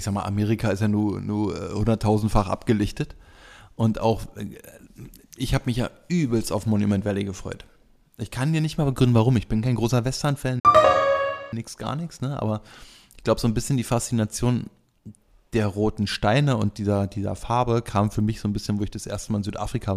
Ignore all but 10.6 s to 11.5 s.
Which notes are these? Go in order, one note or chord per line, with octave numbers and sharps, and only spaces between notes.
D6
D#5
C#5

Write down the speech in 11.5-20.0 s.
nix, gar nichts, ne? Aber ich glaube, so ein bisschen die Faszination der roten Steine und dieser, dieser Farbe kam für mich so ein bisschen, wo ich das erste Mal in Südafrika